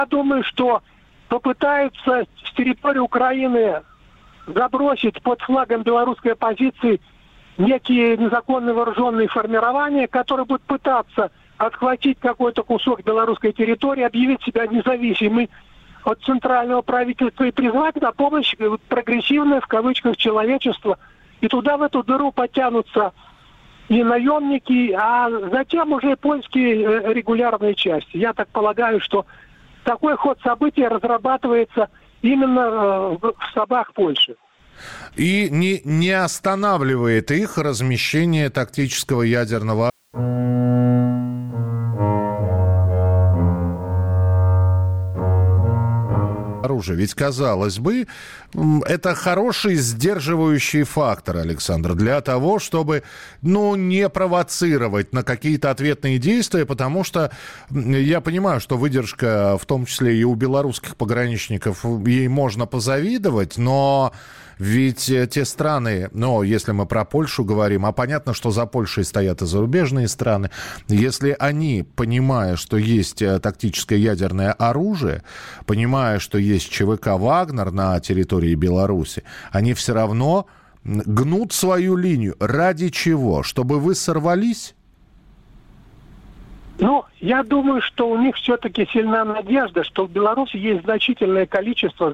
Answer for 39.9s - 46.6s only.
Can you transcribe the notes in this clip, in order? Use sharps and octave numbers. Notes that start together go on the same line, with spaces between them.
B2
A#2
G#2
F#2
F#2
F2
F#2
F#2
A#2
G#2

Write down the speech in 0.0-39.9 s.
думаю, что попытаются с территории Украины забросить под флагом белорусской оппозиции некие незаконные вооруженные формирования, которые будут пытаться отхватить какой-то кусок белорусской территории, объявить себя независимой от центрального правительства и призвать на помощь э, прогрессивное, в кавычках, человечество. И туда, в эту дыру потянутся не наемники, а затем уже польские э, регулярные части. Я так полагаю, что такой ход событий разрабатывается именно э, в собах Польши и не, не останавливает их размещение тактического ядерного